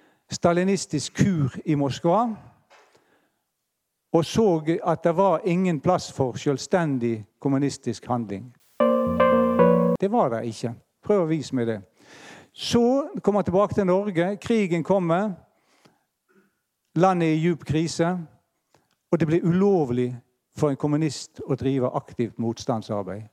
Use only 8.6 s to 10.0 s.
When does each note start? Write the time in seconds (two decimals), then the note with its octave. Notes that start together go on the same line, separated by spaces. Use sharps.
8.80 A#3 C5 D5
9.06 F2
9.20 C5 D5
9.33 A#3
9.59 F3 B4 C#5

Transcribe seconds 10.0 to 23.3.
Det var det ikke. Prøv å vise meg det. Så kommer han tilbake til Norge. Krigen kommer. Landet er i djup krise. Og det blir ulovlig for en kommunist å drive aktivt motstandsarbeid.